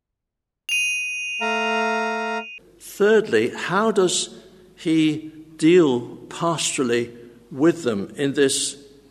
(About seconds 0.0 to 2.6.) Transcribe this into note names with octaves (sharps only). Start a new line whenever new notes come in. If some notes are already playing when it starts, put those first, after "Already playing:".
D#7 F7
A3 F5 A#5